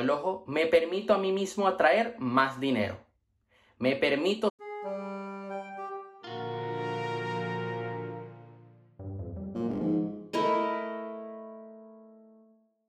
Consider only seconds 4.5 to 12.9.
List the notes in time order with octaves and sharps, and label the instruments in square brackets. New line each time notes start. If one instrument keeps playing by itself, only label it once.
[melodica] G#4
G3
G5
G4
[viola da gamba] A#2 [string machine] D3 F3 [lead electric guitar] F4 F#4 [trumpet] A#4
[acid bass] G2
F2
G3
[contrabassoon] A#2 [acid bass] F#3
[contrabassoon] G1 [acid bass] G#3
[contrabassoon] G#2 [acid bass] F3
[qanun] A3 E4 A#4 D#5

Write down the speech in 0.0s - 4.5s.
del ojo, me permito a mí mismo atraer más dinero. Me permito